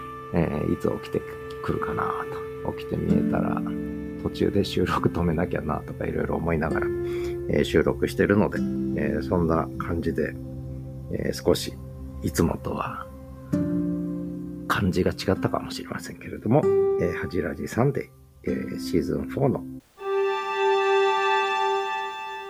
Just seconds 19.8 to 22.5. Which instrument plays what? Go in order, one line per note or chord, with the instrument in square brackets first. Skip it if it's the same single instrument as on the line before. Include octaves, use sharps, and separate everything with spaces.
[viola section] G4 A5